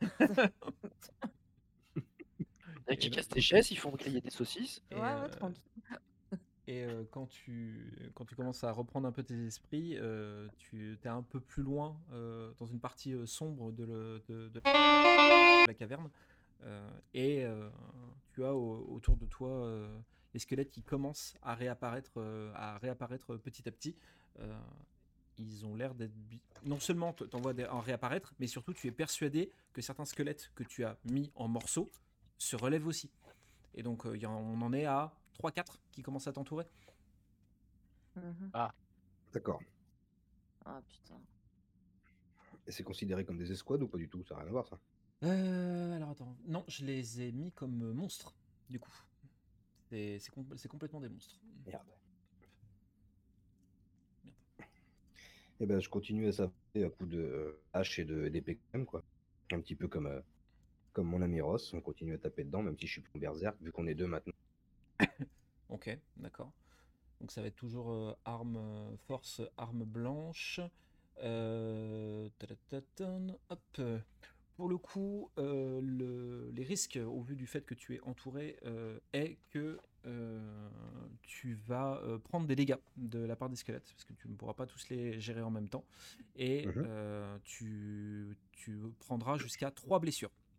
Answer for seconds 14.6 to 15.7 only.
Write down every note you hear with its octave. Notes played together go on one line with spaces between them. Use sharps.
C#4
D4
F4
D4
F4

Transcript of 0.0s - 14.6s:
Il y en a qui cassent des chaises, ils font griller des saucisses. Et, ouais, ouais, euh, tranquille. Et euh, quand, tu, quand tu commences à reprendre un peu tes esprits, euh, tu es un peu plus loin euh, dans une partie euh, sombre de, le- de- de